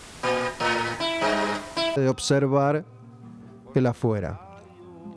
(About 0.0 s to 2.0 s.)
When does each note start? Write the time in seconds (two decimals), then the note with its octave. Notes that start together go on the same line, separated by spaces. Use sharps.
0.23 A#2
0.60 A2
1.00 E4
1.21 G2
1.77 E4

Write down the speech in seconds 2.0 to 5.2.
de observar el afuera.